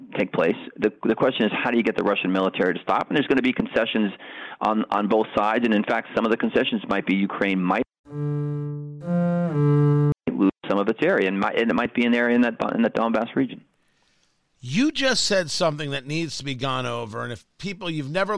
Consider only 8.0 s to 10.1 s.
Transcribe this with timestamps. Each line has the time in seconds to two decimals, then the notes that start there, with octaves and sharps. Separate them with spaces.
8.09 D3
9.05 F3
9.52 D3